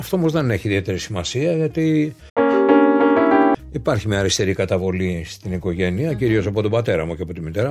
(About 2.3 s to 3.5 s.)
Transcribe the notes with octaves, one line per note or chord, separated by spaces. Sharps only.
A#3 C#4 C#5
G4
A#3 C#4 D4
C#5
A#3 C#4 D4
C#4 E4 C#5
D4 E4 G4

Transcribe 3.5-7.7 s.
υπάρχει μια αριστερή καταβολή στην οικογένεια, κυρίως από τον πατέρα μου και από τη μητέρα